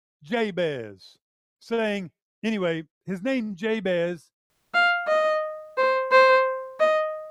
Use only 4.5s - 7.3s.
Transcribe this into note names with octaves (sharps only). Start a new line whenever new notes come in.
F5
D#5
C5
C5
D#5